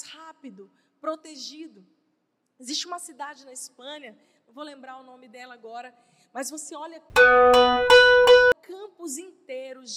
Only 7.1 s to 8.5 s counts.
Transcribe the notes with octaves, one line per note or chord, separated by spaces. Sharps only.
B3
B4
B4
B4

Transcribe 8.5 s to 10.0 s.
campos inteiros